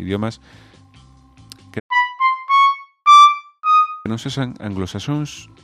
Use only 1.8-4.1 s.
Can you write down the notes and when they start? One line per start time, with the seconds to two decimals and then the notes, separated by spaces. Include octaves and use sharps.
1.92 B5
2.20 C6
2.49 C#6
3.07 D6
3.65 D#6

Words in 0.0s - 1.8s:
idiomas que